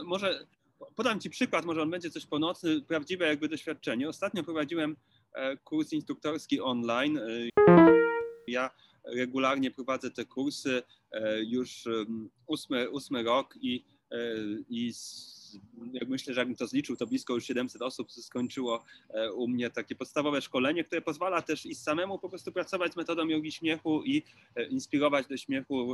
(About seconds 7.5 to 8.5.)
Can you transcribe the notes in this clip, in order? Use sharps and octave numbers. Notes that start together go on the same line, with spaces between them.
G#4
F3
E4
A#4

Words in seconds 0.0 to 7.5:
może podam Ci przykład, może on będzie coś ponocny, prawdziwe jakby doświadczenie. Ostatnio prowadziłem kurs instruktorski online. E,